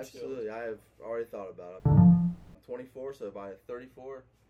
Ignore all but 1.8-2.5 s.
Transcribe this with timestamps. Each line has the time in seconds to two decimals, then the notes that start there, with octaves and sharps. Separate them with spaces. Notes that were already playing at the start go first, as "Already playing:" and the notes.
1.85 D3
1.91 G#2
1.97 F3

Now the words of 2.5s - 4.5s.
I'm 24, so by 34,